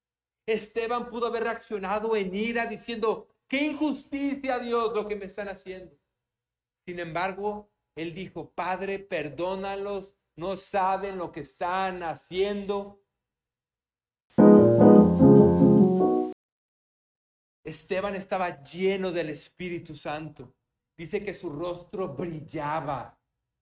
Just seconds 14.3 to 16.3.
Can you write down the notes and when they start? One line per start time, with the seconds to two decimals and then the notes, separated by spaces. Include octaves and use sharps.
14.38 F3 G#3 B3 D#4
14.58 A#2
14.78 F3 G#3 B3 D#4
14.98 F2
15.19 C#3 F3 G#3 C4
15.39 F2
15.59 C#3 F3 G#3 C4
15.79 F#3
16.00 B3 D#4 F#4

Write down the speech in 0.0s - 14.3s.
Esteban pudo haber reaccionado en ira diciendo, qué injusticia Dios lo que me están haciendo. Sin embargo, él dijo, Padre, perdónalos, no saben lo que están haciendo.